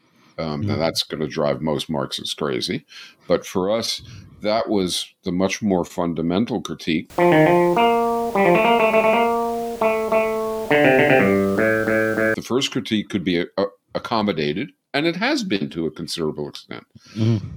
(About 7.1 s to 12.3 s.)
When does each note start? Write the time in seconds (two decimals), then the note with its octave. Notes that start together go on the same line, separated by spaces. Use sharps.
7.18 F3
7.32 D#3
7.46 F3
7.77 A#3
8.35 G3
8.45 F3
8.55 A3
8.65 A#3
8.80 A3
8.94 A3
9.04 A3
9.13 A#3
9.81 A3
10.12 A3
10.71 D3
10.85 C3
10.99 D3
11.10 C3
11.20 G2
11.58 A2
11.87 A2
12.17 A2